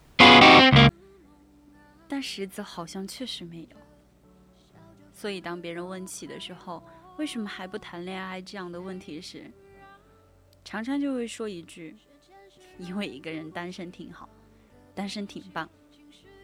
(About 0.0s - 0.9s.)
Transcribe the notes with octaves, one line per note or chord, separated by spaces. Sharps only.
B3 C#4 F4 F#4 G#4 B4
C4 D#4 F#4 G4
C4
C#2 A#3